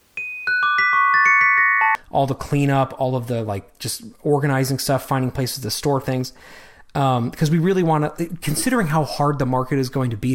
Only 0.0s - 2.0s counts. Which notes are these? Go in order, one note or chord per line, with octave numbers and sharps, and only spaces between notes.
D#7
F#6
D6
B6
C#6
A6
C#7
B6
A#6
A5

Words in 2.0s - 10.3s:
all the cleanup all of the like just organizing stuff finding places to store things um, because we really want to, considering how hard the market is going to be